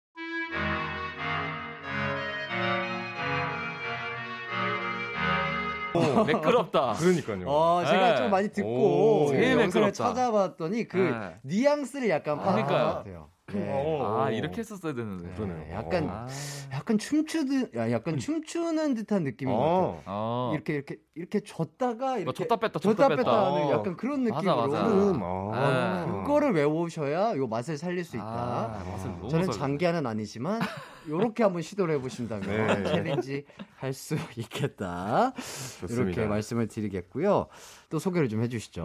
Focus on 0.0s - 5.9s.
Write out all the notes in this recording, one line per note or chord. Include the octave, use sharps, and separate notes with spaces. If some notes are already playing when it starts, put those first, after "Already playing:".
E4
E2 D#3 G#3 F#4
F#2 D#3 A#3 G#4
F#2 C#3 G#3 C#5
D#5
A#2 F#3 A#3 F#5
G#5
F#2 C#3 E3 A#3 G#5
A#4
B2 A#3
F#4
A#2 F#3 A#3 G#4
A#4
D#2 D#3 F#3 A#3 G#4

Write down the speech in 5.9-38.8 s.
매끄럽다. 그러니까요. 어, 제가 네. 좀 많이 듣고 제일 영상을 찾아봤더니 그 네. 뉘앙스를 약간 파악한 것 같아요. 네. 아 이렇게 했었어야 되는데. 그러네요. 약간 아. 약간 춤추듯, 약간 음. 춤추는 듯한 느낌인 어. 것 같아요. 어. 이렇게 이렇게 이렇게 줬다가 이렇게 줬다 뺐다 줬다, 줬다 뺐다 하는 약간 그런 느낌으로. 맞아, 맞아. 음. 아. 그거를 외우셔야 요 맛을 살릴 수 있다. 아, 저는 장기하는 아니지만 요렇게 한번 시도를 해보신다면 네. 챌린지 할 수 있겠다. 좋습니다. 이렇게 말씀을 드리겠고요. 또 소개를 좀 해주시죠.